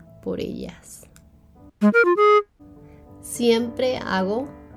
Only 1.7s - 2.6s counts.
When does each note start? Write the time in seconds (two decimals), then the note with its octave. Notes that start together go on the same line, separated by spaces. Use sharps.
1.82 G#3
1.93 A#4
2.05 F4
2.17 G#4